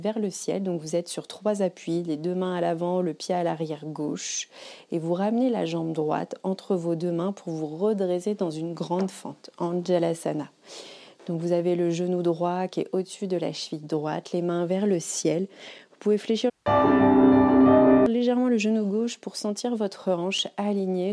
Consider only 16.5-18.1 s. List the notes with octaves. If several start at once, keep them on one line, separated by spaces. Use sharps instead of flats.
C2 D5
C3 G3 D4
C2
C3 G3 D4
C2 D5
C3 G3 D4 D5
D5
C2 D#5
C3 G3 D4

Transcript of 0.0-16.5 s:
vers le ciel. Donc vous êtes sur trois appuis, les deux mains à l'avant, le pied à l'arrière gauche. Et vous ramenez la jambe droite entre vos deux mains pour vous redresser dans une grande fente, Anjalasana. Donc vous avez le genou droit qui est au-dessus de la cheville droite, les mains vers le ciel. Vous pouvez fléchir